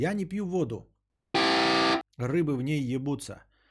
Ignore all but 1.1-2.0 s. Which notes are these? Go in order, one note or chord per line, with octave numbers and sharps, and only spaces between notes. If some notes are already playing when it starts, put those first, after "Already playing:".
E4 G4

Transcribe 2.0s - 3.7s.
Рыбы в ней ебутся.